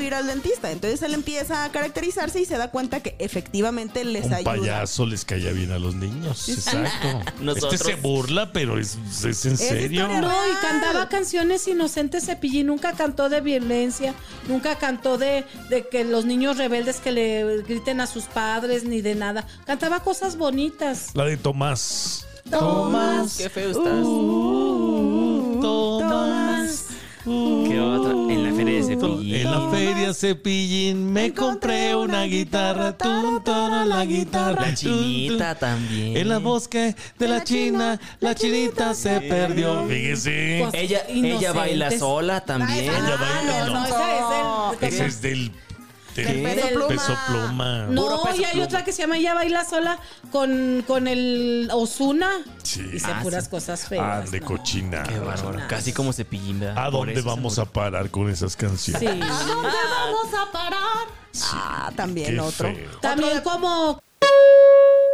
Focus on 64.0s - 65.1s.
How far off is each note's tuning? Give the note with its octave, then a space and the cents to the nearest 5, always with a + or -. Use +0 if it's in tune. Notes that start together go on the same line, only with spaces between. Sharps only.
C#5 +0